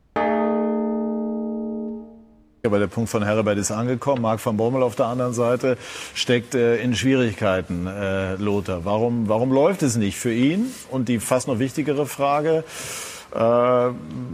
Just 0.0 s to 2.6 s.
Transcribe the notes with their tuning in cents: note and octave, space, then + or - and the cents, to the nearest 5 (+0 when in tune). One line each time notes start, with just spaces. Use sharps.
A3 +40 D#4 -40 G#4 +0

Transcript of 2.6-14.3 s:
Aber der Punkt von Herbert ist angekommen. Marc van Bommel auf der anderen Seite steckt äh, in Schwierigkeiten, äh, Lothar. Warum, warum läuft es nicht für ihn? Und die fast noch wichtigere Frage, äh,